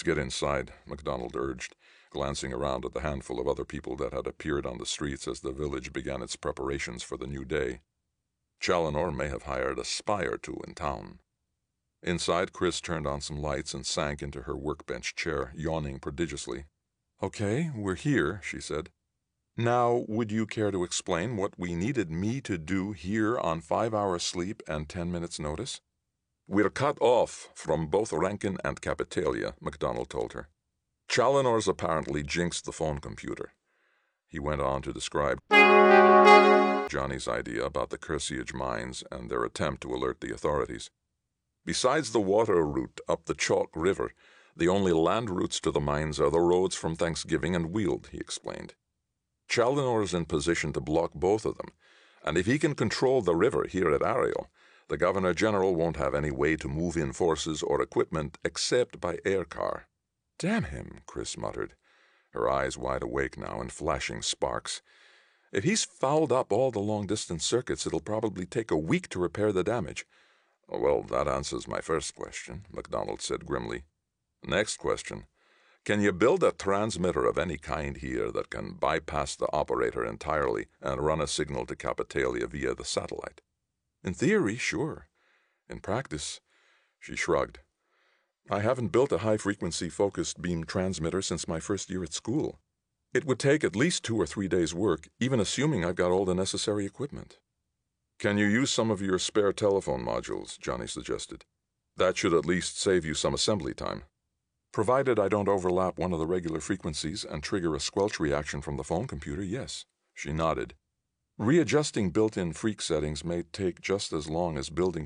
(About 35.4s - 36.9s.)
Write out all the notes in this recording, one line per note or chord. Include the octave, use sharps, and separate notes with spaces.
G#3 C#4 F#4 G#4
G4
G#4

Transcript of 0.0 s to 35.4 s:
get inside, MacDonald urged, glancing around at the handful of other people that had appeared on the streets as the village began its preparations for the new day. Chalonor may have hired a spy or two in town. Inside, Chris turned on some lights and sank into her workbench chair, yawning prodigiously. Okay, we're here, she said. Now, would you care to explain what we needed me to do here on five hours sleep and ten minutes notice? We're cut off from both Rankin and Capitalia, MacDonald told her. Chalonor's apparently jinxed the phone computer. He went on to describe